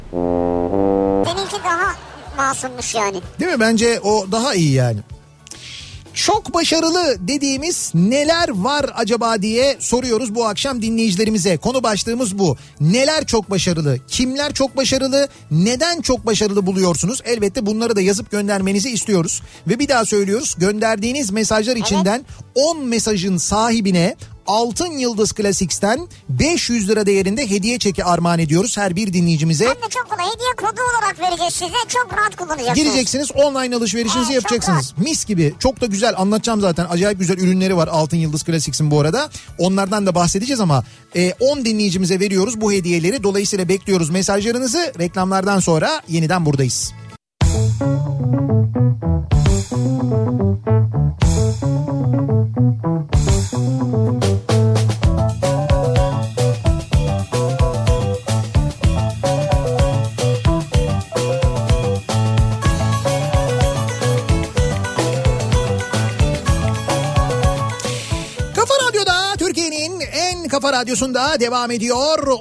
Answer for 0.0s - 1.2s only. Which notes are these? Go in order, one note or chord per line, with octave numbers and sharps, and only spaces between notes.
F2
G2